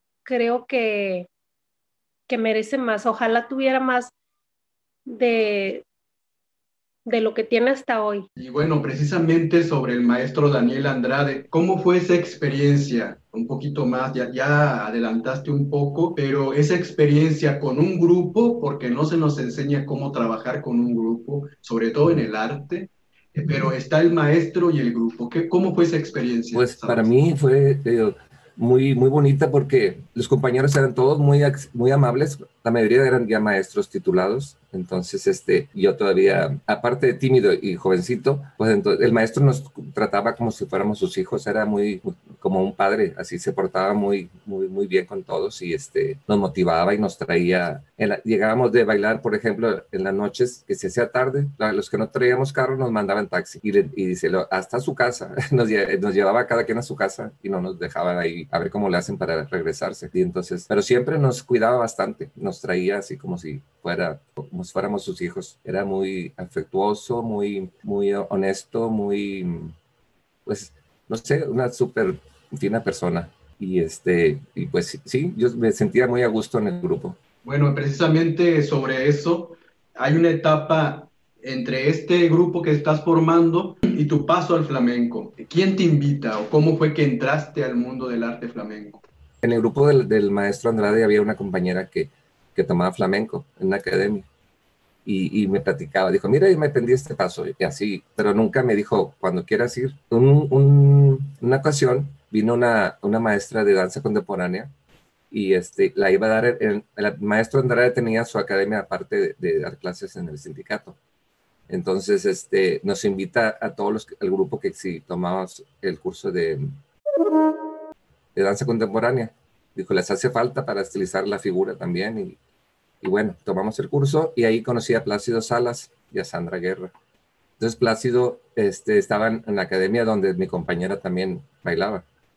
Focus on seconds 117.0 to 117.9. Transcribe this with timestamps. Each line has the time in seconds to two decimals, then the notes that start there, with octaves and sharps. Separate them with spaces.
117.06 D5
117.12 C#5
117.18 E4
117.24 G#4
117.30 D#4